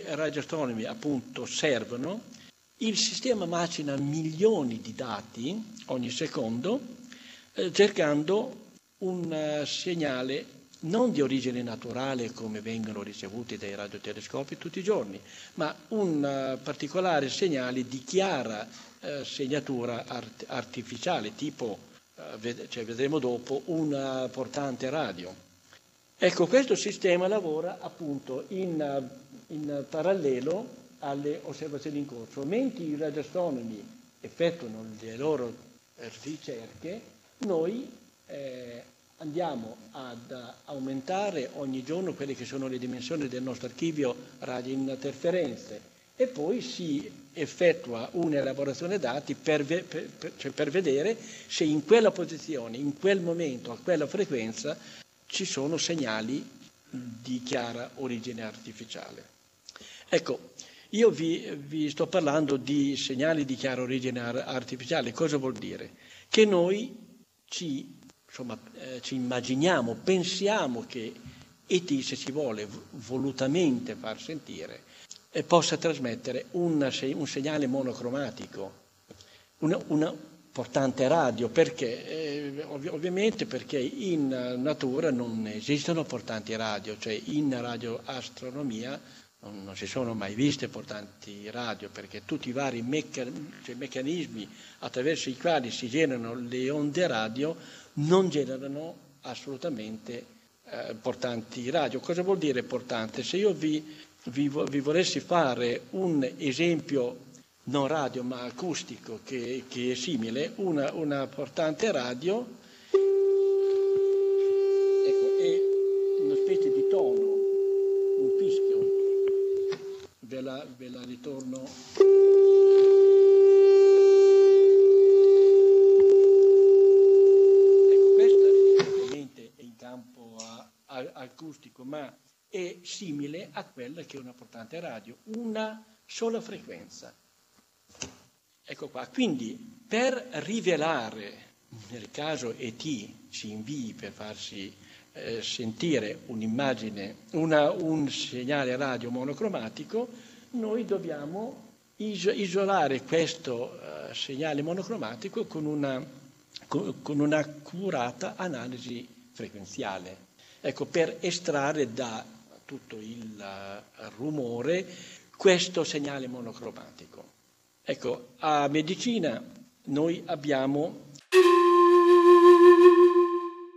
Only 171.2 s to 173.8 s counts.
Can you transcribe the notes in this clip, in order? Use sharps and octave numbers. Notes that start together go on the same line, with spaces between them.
F#4
F4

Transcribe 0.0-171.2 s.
radioastronomi appunto osservano, il sistema macina milioni di dati ogni secondo eh, cercando un uh, segnale non di origine naturale come vengono ricevuti dai radiotelescopi tutti i giorni, ma un uh, particolare segnale di chiara uh, segnatura art- artificiale, tipo, ved- cioè vedremo dopo, una portante radio. Ecco, questo sistema lavora appunto in, in parallelo alle osservazioni in corso. Mentre i radioastronomi effettuano le loro ricerche, noi eh, andiamo ad aumentare ogni giorno quelle che sono le dimensioni del nostro archivio radiointerferenze e poi si effettua un'elaborazione dati per, per, cioè per vedere se in quella posizione, in quel momento, a quella frequenza ci sono segnali di chiara origine artificiale. Ecco, io vi, vi, sto parlando di segnali di chiara origine artificiale. Cosa vuol dire? Che noi ci, insomma, eh, ci immaginiamo, pensiamo che ET, se si vuole volutamente far sentire, eh, possa trasmettere un, un segnale monocromatico, una, una, portante radio, perché? Eh, ov- ovviamente perché in natura non esistono portanti radio, cioè in radioastronomia non, non, si sono mai viste portanti radio perché tutti i vari meccan- cioè meccanismi attraverso i quali si generano le onde radio non generano assolutamente eh, portanti radio. Cosa vuol dire portante? Se io vi, vi, vi, volessi fare un esempio non radio ma acustico che, che è simile, una, una portante radio ecco, è una specie di tono ve la, ve la ritorno. Ecco, acustico, ma è simile a quella che è una portante radio, una sola frequenza. Ecco qua, quindi per rivelare, nel caso ET ci invii per farsi eh, sentire un'immagine, una, un segnale radio monocromatico, noi dobbiamo is- isolare questo uh, segnale monocromatico con, una, con, con un'accurata analisi frequenziale. Ecco, per estrarre da tutto il uh, rumore questo segnale monocromatico. Ecco, a medicina noi abbiamo